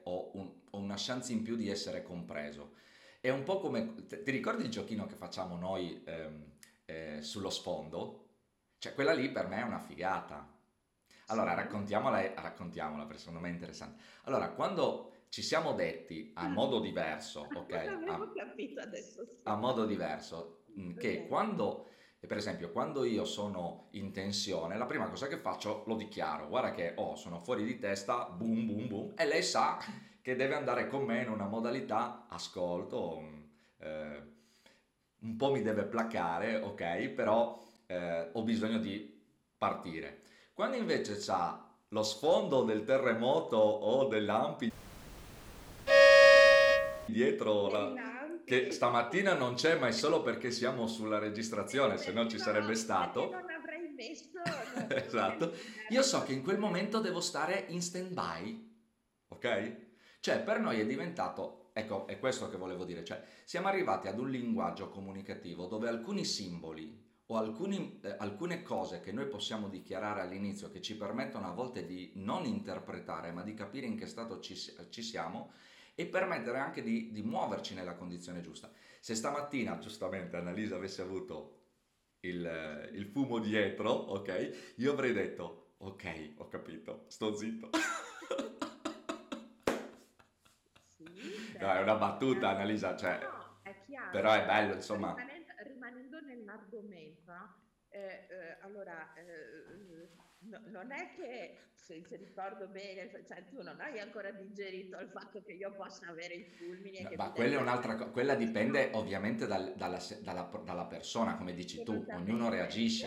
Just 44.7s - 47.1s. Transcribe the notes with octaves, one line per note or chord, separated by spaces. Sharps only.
C#5 D#5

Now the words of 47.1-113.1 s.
dietro, la... che stamattina non c'è, ma è solo perché siamo sulla registrazione, se no ci sarebbe stato. Messo. esatto. Io so che in quel momento devo stare in stand by, ok? Cioè, per noi è diventato, ecco, è questo che volevo dire, cioè, siamo arrivati ad un linguaggio comunicativo dove alcuni simboli o alcuni, eh, alcune cose che noi possiamo dichiarare all'inizio che ci permettono a volte di non interpretare ma di capire in che stato ci, ci siamo e permettere anche di, di, muoverci nella condizione giusta. Se stamattina giustamente Annalisa avesse avuto il, il fumo dietro, ok, io avrei detto ok, ho capito, sto zitto. Sì, no, è una battuta Annalisa, cioè, no, è chiaro, però è bello insomma rimanendo nell'argomento, eh, eh, allora, eh, no, non è che, se, se, ricordo bene, cioè tu non hai ancora digerito il fatto che io possa avere i fulmini. No, ma quella è un'altra cosa, quella dipende ovviamente dal, dalla, dalla, dalla, persona, come dici tu, ognuno reagisce,